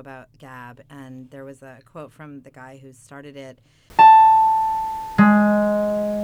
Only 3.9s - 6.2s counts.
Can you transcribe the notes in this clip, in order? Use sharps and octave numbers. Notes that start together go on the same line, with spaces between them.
A5
G#3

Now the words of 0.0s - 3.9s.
about Gab, and there was a quote from the guy who started it